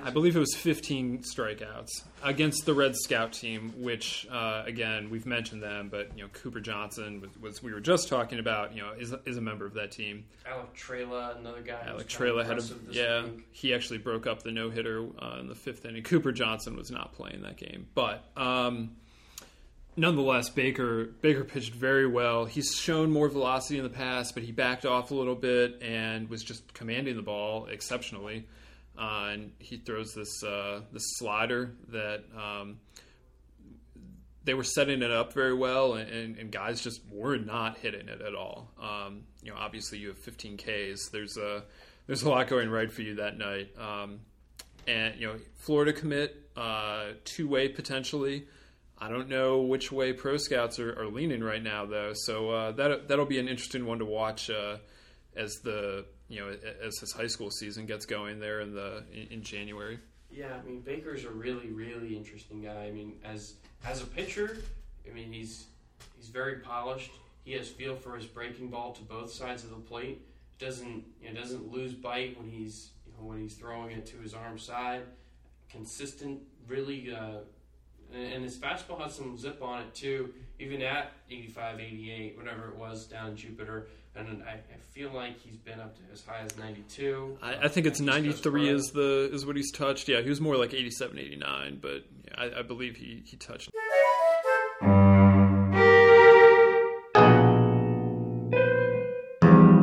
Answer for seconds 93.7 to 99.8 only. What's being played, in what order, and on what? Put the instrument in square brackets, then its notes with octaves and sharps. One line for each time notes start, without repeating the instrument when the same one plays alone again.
[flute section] A4
C#5 D#5 F#5
B5
E5
A4 C5
[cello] G2
G4 A#4
[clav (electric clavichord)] A#1 B2 G#4 [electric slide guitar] A4 D#5 F#5
[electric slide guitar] B4 C5
[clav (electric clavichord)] E2 [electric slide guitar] F3 G3 D#4